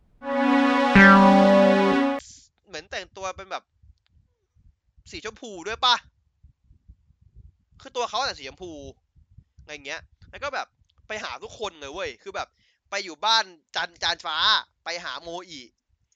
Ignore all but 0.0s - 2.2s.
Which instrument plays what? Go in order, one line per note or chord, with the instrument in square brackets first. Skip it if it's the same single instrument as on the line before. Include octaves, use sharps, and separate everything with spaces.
[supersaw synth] B3 C#4
[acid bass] G3